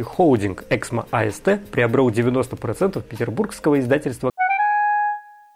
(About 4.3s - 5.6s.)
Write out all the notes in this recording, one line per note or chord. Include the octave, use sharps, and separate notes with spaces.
F#5
G5
G#5